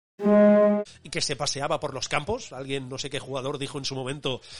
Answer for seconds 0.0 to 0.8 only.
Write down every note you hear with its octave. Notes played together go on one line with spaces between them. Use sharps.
G#3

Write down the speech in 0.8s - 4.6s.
y que se paseaba por los campos? Alguien, no sé qué jugador, dijo en su momento,